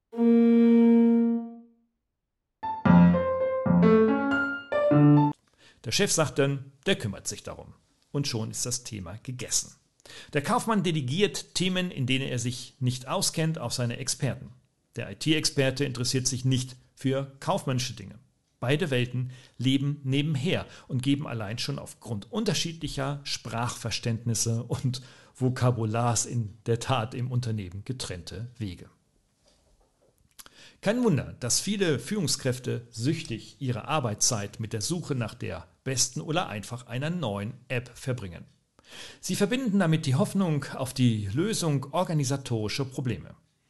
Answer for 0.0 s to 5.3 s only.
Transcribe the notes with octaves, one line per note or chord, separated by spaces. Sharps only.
A#3
A5
F2
C5
C5
F2
A3
C#4
F6
D5
D3
A5